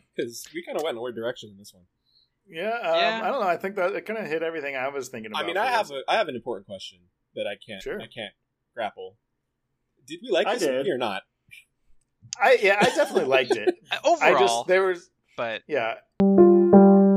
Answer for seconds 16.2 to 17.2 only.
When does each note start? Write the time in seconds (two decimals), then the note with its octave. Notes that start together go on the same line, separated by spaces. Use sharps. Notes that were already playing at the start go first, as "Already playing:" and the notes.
Already playing: G3
16.38 F4
16.73 G3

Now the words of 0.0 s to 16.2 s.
because we kind of went in a weird direction in this one. Yeah, um, Yeah. I don't know. I think that it kind of hit everything I was thinking about. I mean, I have this. a, I have an important question that I can't Sure. I can't grapple. Did we like I this did. movie or not? I yeah, I definitely liked it. I overall." just there was but yeah,